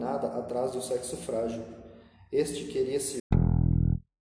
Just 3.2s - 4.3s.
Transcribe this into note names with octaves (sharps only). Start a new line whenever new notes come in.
E1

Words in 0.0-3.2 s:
nada atrás do sexo frágil. Este queria se